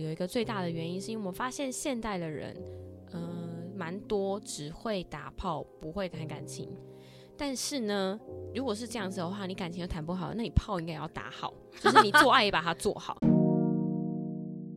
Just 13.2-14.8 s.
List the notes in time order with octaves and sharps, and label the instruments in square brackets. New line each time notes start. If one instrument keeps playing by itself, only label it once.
[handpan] D#3 F#3 A#3 D#4